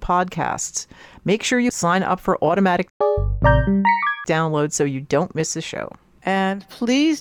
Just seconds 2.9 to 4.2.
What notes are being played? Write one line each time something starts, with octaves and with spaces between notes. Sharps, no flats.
G#4 D5
G1
A1 C3 D5 A#5 G6
G3
A#5 B6 C#7
D6 G#6